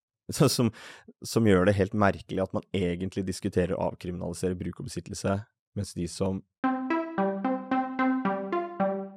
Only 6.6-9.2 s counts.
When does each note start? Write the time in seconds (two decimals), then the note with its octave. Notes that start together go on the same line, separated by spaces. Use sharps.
6.64 C4
6.90 E4
7.18 G3
7.44 C4
7.71 C4
7.99 C4
8.25 G3
8.52 F4
8.80 G3